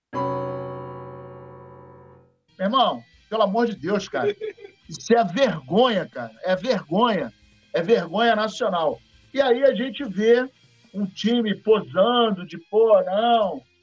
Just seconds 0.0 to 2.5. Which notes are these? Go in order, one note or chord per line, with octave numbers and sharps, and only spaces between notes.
F1 F#3 C#4 B5